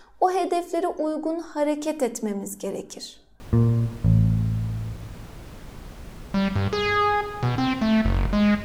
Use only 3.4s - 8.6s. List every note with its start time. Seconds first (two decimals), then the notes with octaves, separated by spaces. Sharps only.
3.53 A#2
4.04 A1
6.34 G3
6.56 G2
6.73 G#4
7.43 B2
7.58 C4
7.81 A3
8.05 F#1
8.33 G#3